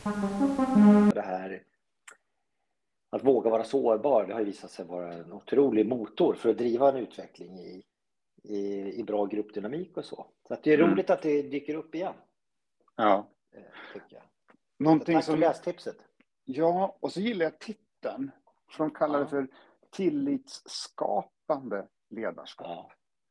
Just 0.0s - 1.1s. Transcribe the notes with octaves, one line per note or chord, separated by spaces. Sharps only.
G#3
G3
C#4
C4
G#3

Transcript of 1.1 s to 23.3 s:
är det här att våga vara sårbar, det har visat sig vara en otrolig motor för att driva en utveckling i, i, i bra gruppdynamik och så. Så att det är mm. roligt att det dyker upp igen. Ja. Eh, tycker jag. Någonting tack för lästipset. Ja, och så gillar jag titeln. För de kallar ja. det för tillitsskapande ledarskap. Ja.